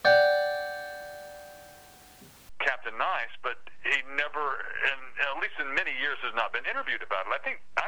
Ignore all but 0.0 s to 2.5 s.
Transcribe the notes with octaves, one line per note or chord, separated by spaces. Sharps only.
D5 F#5 G5